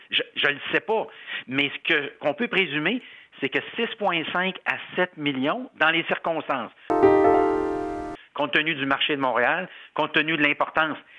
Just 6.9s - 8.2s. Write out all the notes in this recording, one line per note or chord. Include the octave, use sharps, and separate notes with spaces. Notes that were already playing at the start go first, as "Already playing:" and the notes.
Already playing: D#4 F4 G4 A4
D#4 G4
F4 A4
F5